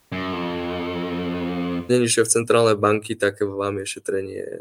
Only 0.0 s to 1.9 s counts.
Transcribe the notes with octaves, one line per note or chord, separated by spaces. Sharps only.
F#2
F2